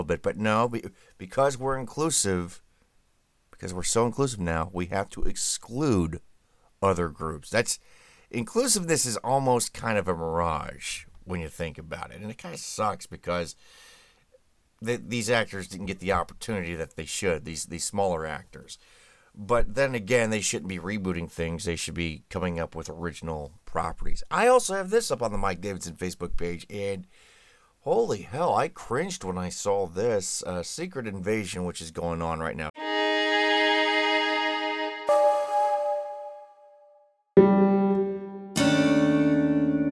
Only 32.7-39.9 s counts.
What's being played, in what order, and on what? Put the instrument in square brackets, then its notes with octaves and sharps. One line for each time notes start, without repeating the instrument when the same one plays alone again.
[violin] D#4 G#4
[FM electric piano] D5 [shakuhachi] G#5
[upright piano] G3
[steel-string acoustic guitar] D#2 A3 C#4 D4